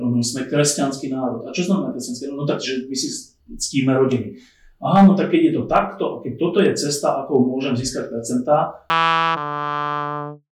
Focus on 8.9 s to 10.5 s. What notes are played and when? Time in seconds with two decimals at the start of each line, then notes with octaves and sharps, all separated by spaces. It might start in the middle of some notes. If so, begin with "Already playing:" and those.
Already playing: E3
9.36 D3